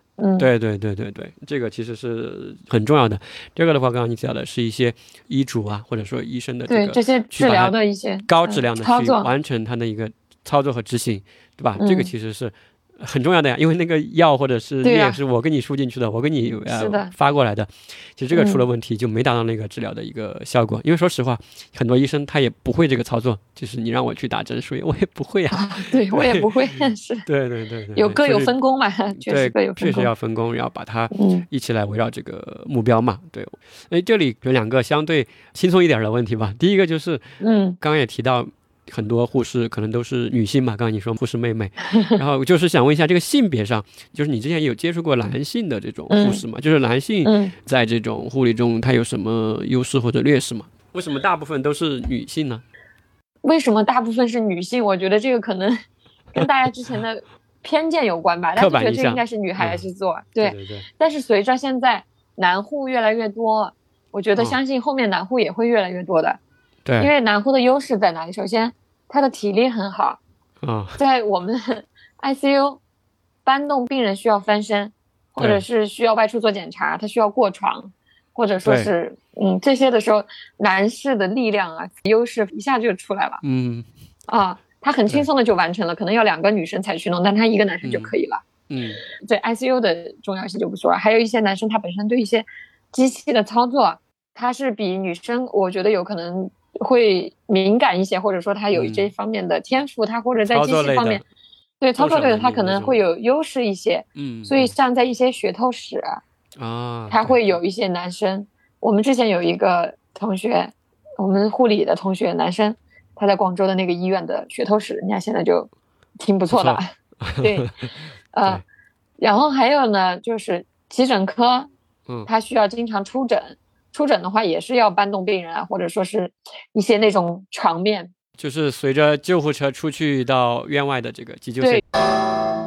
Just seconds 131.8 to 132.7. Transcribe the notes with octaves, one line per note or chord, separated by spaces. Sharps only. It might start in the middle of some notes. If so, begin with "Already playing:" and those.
A2 E3 F#3 G3 B3